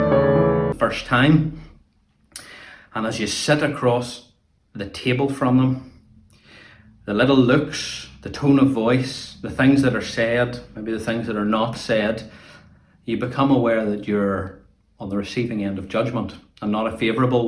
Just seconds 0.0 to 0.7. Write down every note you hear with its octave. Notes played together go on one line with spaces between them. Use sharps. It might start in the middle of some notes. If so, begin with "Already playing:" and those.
Already playing: D#2 E3 A3 C#5 D5
C#3 C#5
E3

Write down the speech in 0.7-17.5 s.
first time. And as you sit across the table from them, the little looks, the tone of voice, the things that are said, maybe the things that are not said, you become aware that you're on the receiving end of judgment and not a favourable